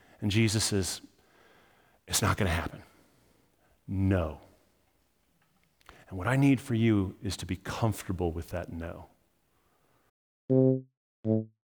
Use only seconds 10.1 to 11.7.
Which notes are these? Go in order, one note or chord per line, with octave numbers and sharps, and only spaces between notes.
C3
A2